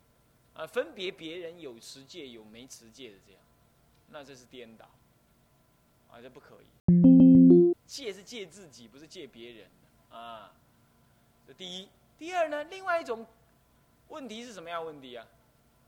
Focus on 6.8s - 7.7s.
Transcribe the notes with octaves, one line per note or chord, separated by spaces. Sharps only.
F3
C4
C4
F3
F4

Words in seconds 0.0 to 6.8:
啊，分别别人有持戒有没持戒的这样。那这是颠倒，啊，这不可以。